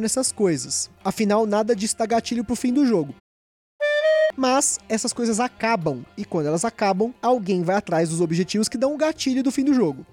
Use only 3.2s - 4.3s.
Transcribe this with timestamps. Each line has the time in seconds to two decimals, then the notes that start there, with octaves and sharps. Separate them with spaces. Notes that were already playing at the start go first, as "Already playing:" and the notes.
3.81 D5
4.02 D#5